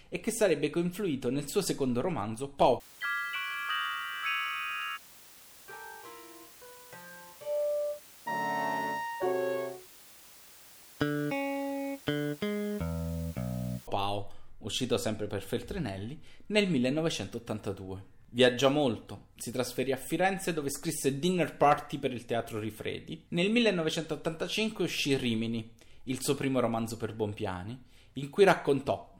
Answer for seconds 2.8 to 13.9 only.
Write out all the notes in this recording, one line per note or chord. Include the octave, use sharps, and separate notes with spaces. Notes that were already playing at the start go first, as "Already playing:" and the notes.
D6 F6 G#6 B6 G7
C#6 F#6 D7 E7 F#7
D6 D#6 G6 A#6 F#7
E6 G#6 C#7 D#7 F7
F7
G4 A4 A#4 G#5
E4 F4 A#4
B4
F3
A4 D5
F#2 D3 A3 A#5
C3 F#4 A4 C#5
D3
C#4
D3
G#3
E2
B1